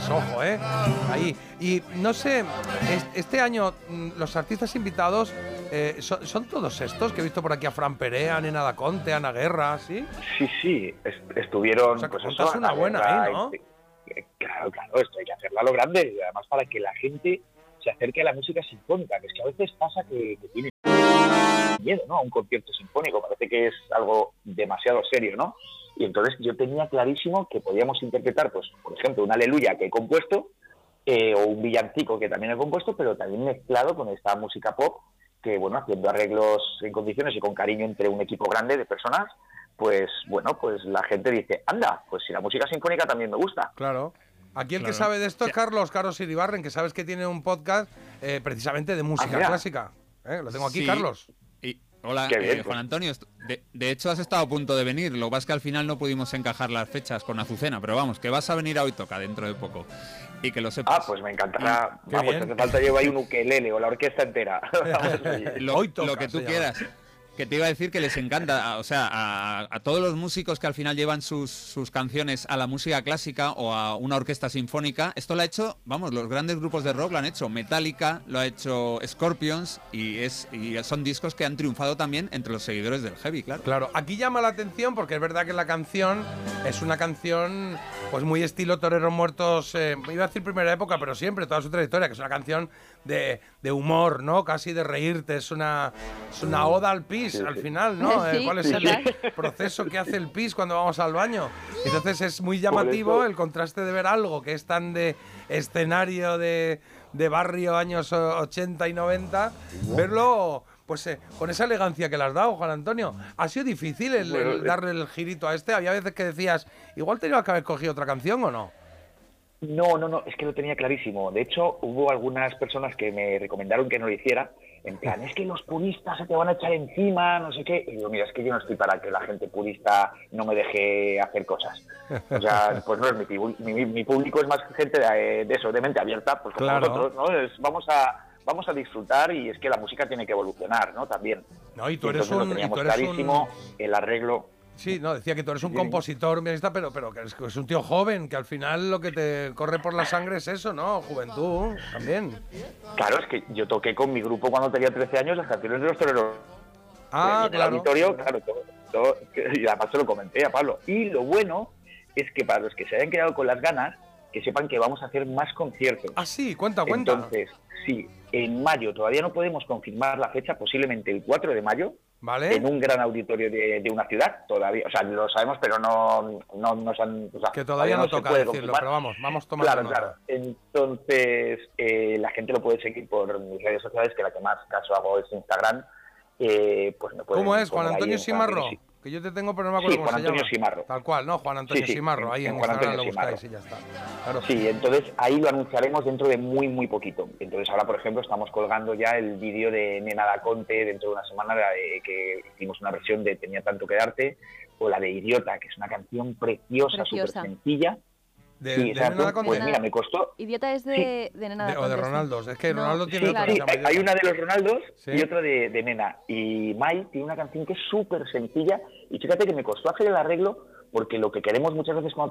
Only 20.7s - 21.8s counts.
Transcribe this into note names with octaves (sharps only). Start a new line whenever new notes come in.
D#3 G#3 A#3 C#4 E4 G4
A3